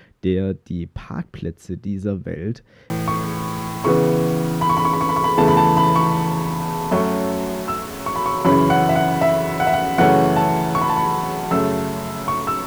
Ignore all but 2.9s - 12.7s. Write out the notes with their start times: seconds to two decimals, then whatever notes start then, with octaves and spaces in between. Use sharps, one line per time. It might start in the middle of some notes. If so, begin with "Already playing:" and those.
Already playing: A2 E3
3.08 C#6
3.84 C#3 E3 B3 C#6
4.61 B5
4.70 C#6
4.77 B5
4.85 C#6
4.93 B5
5.01 C#6
5.09 B5
5.16 C#6
5.24 B5
5.38 E2 C#3 E3 A3 A5
5.48 B5
5.57 A5
5.77 B5
5.96 C#6
6.91 F#2 F#3 A3 C#4
7.68 E6
8.06 C#6
8.16 B5
8.26 C#6
8.45 F#2 C#3 E3 C#4 B5
8.70 F#5
8.89 E5
8.96 F#5
9.21 E5
9.60 F#5
9.67 E5
9.74 F#5
9.98 F#2 C#3 E3 A3 C#4 F#5
10.36 A5
10.75 C#6
10.81 B5
10.89 A5
10.96 B5
11.51 F#2 C#3 A3 E6
12.28 C#6
12.47 E6